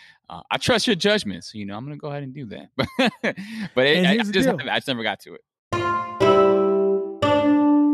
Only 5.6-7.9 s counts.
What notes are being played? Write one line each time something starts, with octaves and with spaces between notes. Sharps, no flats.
F4
G3 E4
D4